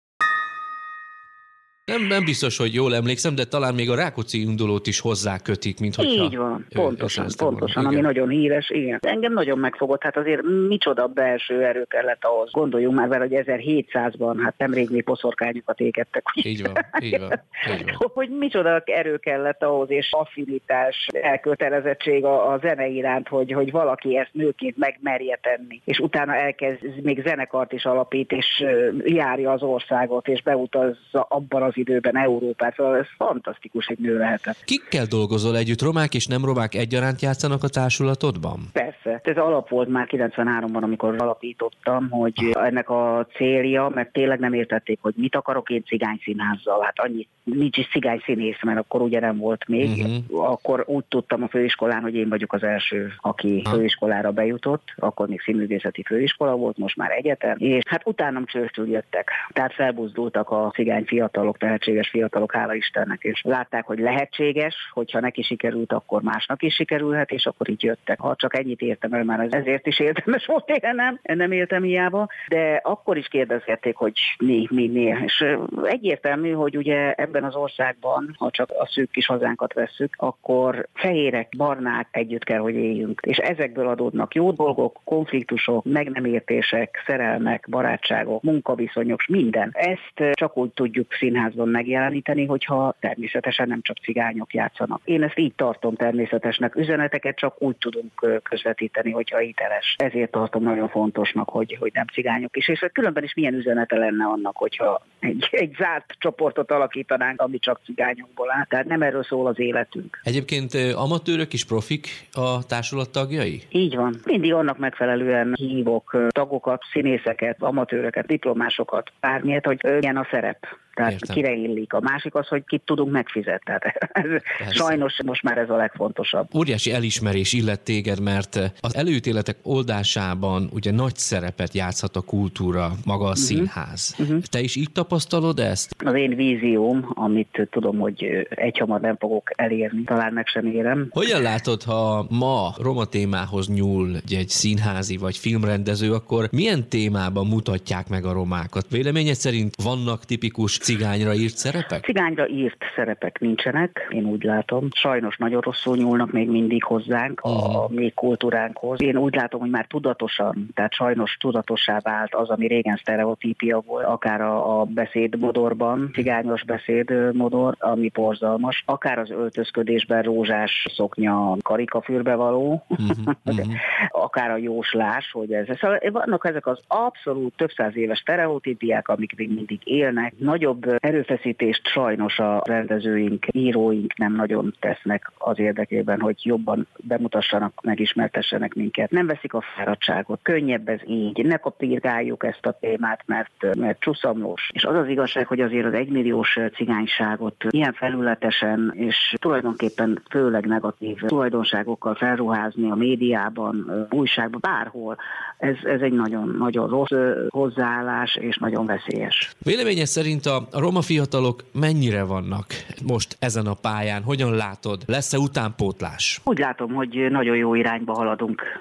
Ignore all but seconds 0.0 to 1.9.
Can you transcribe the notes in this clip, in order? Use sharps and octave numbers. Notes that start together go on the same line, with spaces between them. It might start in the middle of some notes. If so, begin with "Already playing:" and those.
D#6 A6 A#6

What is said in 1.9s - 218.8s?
Nem, nem biztos, hogy jól emlékszem, de talán még a Rákóczi indulót is hozzá kötik, mint hogyha Így van, pontosan, pontosan, ami nagyon híres, igen. Engem nagyon megfogott, hát azért micsoda belső erő kellett ahhoz. Gondoljunk már vele, hogy 1700-ban, hát nemrég még poszorkányokat égettek. Így van, így van, így van. Hogy micsoda erő kellett ahhoz, és affinitás, elkötelezettség a, a zene iránt, hogy, hogy valaki ezt nőként megmerje tenni, és utána elkezd még zenekart is alapít, és járja az országot, és beutazza abban az időben Európát. Szóval ez fantasztikus, egy nő lehetett. Kikkel dolgozol együtt? Romák és nem romák egyaránt játszanak a társulatodban? Persze. Ez alap volt már 93-ban, amikor alapítottam, hogy ennek a célja, mert tényleg nem értették, hogy mit akarok én cigány színházzal. Hát annyit nincs is cigány színész, mert akkor ugye nem volt még. Uh-huh. Akkor úgy tudtam a főiskolán, hogy én vagyok az első, aki uh-huh. főiskolára bejutott, akkor még színművészeti főiskola volt, most már egyetem, és hát utánam csőstül jöttek. Tehát felbuzdultak a cigány fiatalok, tehetséges fiatalok, hála Istennek, és látták, hogy lehetséges, hogyha neki sikerült, akkor másnak is sikerülhet, és akkor így jöttek. Ha csak ennyit értem el, már ezért is érdemes volt élnem, nem éltem hiába, de akkor is kérdezgették, hogy mi, mi, mi. És egyértelmű, hogy ugye ebben az országban, ha csak a szűk kis hazánkat vesszük, akkor fehérek, barnák együtt kell, hogy éljünk. És ezekből adódnak jó dolgok, konfliktusok, meg nem értések, szerelmek, barátságok, munkaviszonyok, minden. Ezt csak úgy tudjuk színházban megjeleníteni, hogyha természetesen nem csak cigányok játszanak. Én ezt így tartom természetesnek. Üzeneteket csak úgy tudunk közvetíteni, hogyha hiteles. Ezért tartom nagyon fontosnak, hogy, hogy nem cigányok is. És különben is milyen üzenete lenne annak, hogyha egy, egy zárt csoportot alakítanánk ami csak cigányokból áll. Tehát nem erről szól az életünk. Egyébként amatőrök is profik a társulat tagjai? Így van. Mindig annak megfelelően hívok tagokat, színészeket, amatőröket, diplomásokat, bármilyet, hogy milyen a szerep. Tehát Értem. kire illik. A másik az, hogy kit tudunk megfizetni. Tehát ez, sajnos most már ez a legfontosabb. Óriási elismerés illet téged, mert az előítéletek oldásában ugye nagy szerepet játszhat a kultúra, maga a uh-huh. színház. Uh-huh. Te is így tapasztalod ezt? Az én vízióm, amit tudom, hogy egyhamar nem fogok elérni, talán meg sem érem. Hogyan látod, ha ma roma témához nyúl egy színházi vagy filmrendező, akkor milyen témában mutatják meg a romákat? Véleményed szerint vannak tipikus cigányra írt szerepek? Cigányra írt szerepek nincsenek, én úgy látom. Sajnos nagyon rosszul nyúlnak még mindig hozzánk, uh-huh. a mi kultúránkhoz. Én úgy látom, hogy már tudatosan, tehát sajnos tudatossá vált az, ami régen sztereotípia volt, akár a, a beszédmodorban, cigányos beszédmodor, ami borzalmas, akár az öltözködésben rózsás szoknya karikafürbe való, uh-huh. uh-huh. akár a jóslás, hogy ez. Szóval vannak ezek az abszolút több száz éves sztereotípiák, amik még mindig élnek. Nagyobb nagyobb erőfeszítést sajnos a rendezőink, íróink nem nagyon tesznek az érdekében, hogy jobban bemutassanak, megismertessenek minket. Nem veszik a fáradtságot, könnyebb ez így, ne kapírgáljuk ezt a témát, mert, mert csuszamlós. És az az igazság, hogy azért az egymilliós cigányságot ilyen felületesen és tulajdonképpen főleg negatív tulajdonságokkal felruházni a médiában, újságban, bárhol, ez, ez egy nagyon, nagyon rossz hozzáállás és nagyon veszélyes. Véleménye szerint a a roma fiatalok mennyire vannak most ezen a pályán? Hogyan látod? Lesz-e utánpótlás? Úgy látom, hogy nagyon jó irányba haladunk.